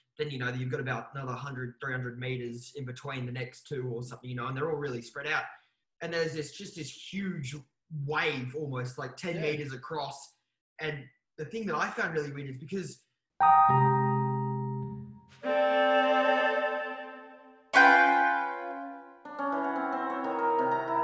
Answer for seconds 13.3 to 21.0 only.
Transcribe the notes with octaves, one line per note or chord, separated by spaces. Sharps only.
G5 A#5 D#6
C3 G#3 G4 A#5
C4 A4 D5
C#4 F4 B4 G5
D4
C#4
E3
F#5
C4
C4
C#5
D#3
A#4
C3
A#5
E4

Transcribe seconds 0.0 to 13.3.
Then you know that you've got about another 100, 300 meters in between the next two or something, you know, and they're all really spread out. And there's this just this huge wave, almost like 10 Yeah. meters across. And the thing that I found really weird is because